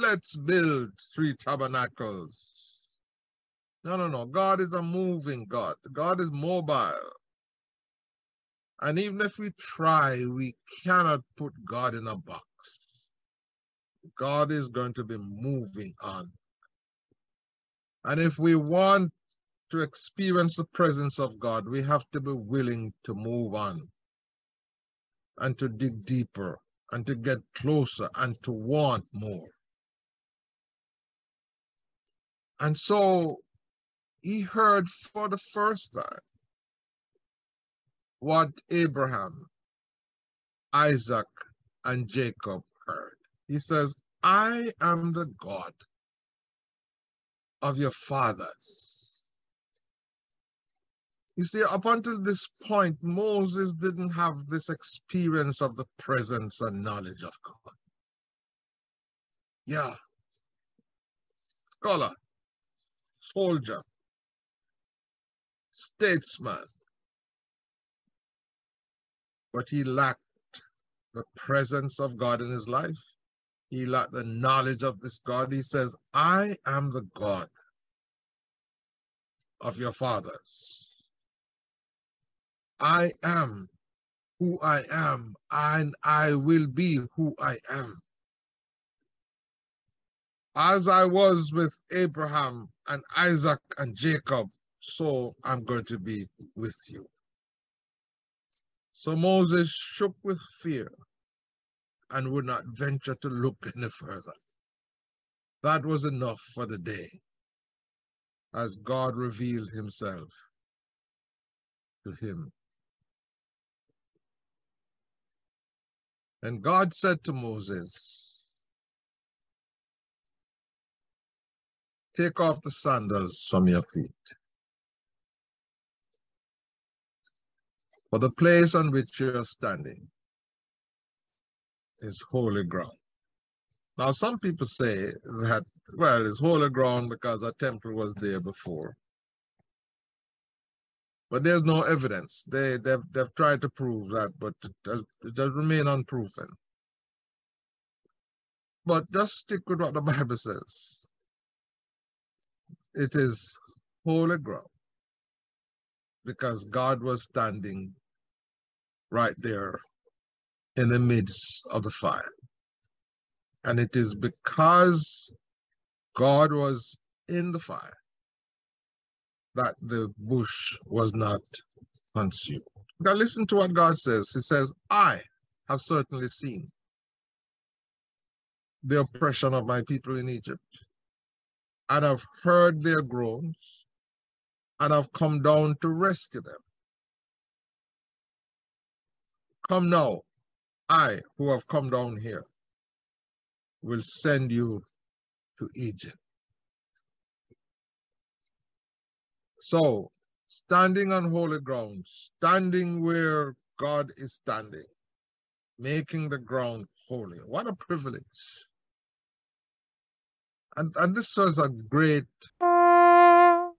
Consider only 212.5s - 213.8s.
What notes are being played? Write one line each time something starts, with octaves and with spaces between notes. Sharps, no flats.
F4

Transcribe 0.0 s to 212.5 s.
Let's build three tabernacles. No, no, no. God is a moving God. God is mobile. And even if we try, we cannot put God in a box. God is going to be moving on. And if we want to experience the presence of God, we have to be willing to move on and to dig deeper and to get closer and to want more. And so he heard for the first time what Abraham, Isaac, and Jacob heard. He says, I am the God of your fathers you see, up until this point, Moses didn't have this experience of the presence and knowledge of God. Yeah. Scholar, soldier, statesman. But he lacked the presence of God in his life. He lacked the knowledge of this God. He says, I am the God of your fathers. I am who I am, and I will be who I am. As I was with Abraham and Isaac and Jacob, so I'm going to be with you. So Moses shook with fear and would not venture to look any further. That was enough for the day as God revealed himself to him. And God said to Moses, Take off the sandals from your feet. For the place on which you're standing is holy ground. Now, some people say that, well, it's holy ground because a temple was there before. But there's no evidence. They, they've, they've tried to prove that, but it does, it does remain unproven. But just stick with what the Bible says. It is holy ground because God was standing right there in the midst of the fire. And it is because God was in the fire that the bush was not consumed. Now listen to what God says. He says, I have certainly seen the oppression of my people in Egypt, and have heard their groans, and have come down to rescue them. Come now, I who have come down here will send you to Egypt. So, standing on holy ground, standing where God is standing, making the ground holy. What a privilege. And, and this was a great